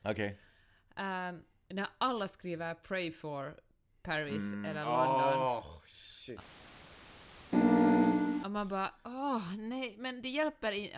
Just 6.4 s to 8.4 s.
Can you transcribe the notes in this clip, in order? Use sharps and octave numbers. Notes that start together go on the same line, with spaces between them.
B1 A#3 D4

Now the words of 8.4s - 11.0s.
Och man bara åh nej, men det hjälper inte.